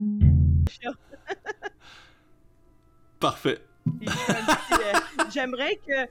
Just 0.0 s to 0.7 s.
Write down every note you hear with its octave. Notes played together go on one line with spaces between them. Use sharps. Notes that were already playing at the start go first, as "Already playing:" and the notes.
Already playing: G#3
E1 E2 C#3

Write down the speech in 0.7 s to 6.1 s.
chat. Parfait. Euh, J'aimerais que